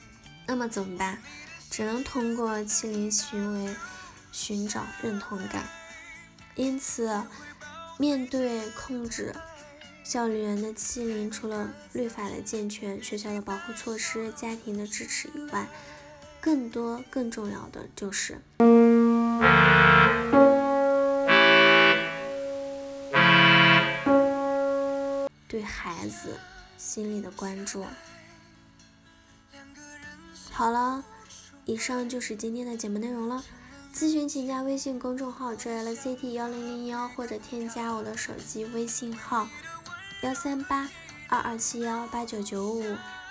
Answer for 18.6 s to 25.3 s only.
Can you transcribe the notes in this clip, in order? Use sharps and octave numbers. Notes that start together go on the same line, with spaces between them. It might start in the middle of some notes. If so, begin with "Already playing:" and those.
Already playing: A#3
D2 D3 F3
C#4
E3 A3 E4 G4
C#3 F3 A3 E4
C#4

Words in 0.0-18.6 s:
那么怎么办？只能通过欺凌行为寻找认同感。因此，面对控制校园的欺凌，除了律法的健全、学校的保护措施、家庭的支持以外，更多、更重要的就是